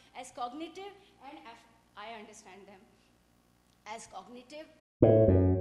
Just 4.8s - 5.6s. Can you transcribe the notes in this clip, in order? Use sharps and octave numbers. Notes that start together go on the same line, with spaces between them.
A2
F#2